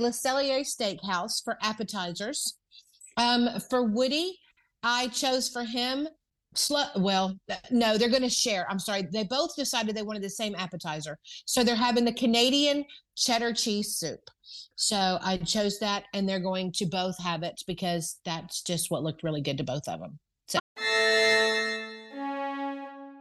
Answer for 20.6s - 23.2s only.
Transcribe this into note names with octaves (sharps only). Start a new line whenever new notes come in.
A3 E6 A6 A#6 C7
C#4